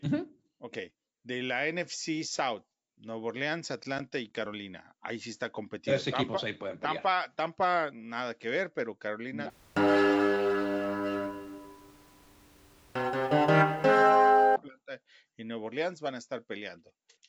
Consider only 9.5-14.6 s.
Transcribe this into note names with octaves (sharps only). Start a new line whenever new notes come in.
G2
B2
C3
D3
D#3 G3
G#3 C4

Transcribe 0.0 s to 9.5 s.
Uh -huh. Ok de la NFC South, Nueva Orleans, Atlanta y Carolina. Ahí sí está competiendo. Tres equipos ahí pueden pelear. Tampa, Tampa, nada que ver, pero Carolina, no.